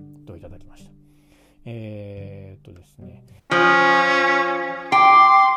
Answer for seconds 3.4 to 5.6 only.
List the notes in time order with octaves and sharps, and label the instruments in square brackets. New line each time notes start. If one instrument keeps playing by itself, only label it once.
[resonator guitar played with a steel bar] F3 [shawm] C#4
[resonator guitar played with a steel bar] G5 [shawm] C6 [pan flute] D6